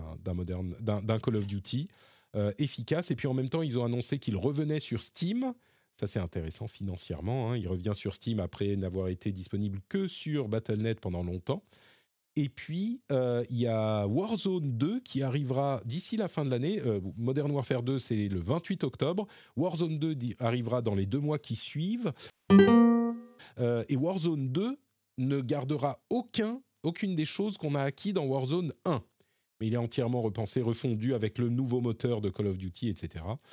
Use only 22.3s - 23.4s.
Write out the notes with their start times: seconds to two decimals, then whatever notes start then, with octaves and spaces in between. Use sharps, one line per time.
22.50 G3
22.59 G4
22.67 A#3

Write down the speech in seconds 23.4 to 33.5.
et Warzone 2 ne gardera aucun, aucune des choses qu'on a acquis dans Warzone 1 mais il est entièrement repensé, refondu avec le nouveau moteur de Call of Duty, etc.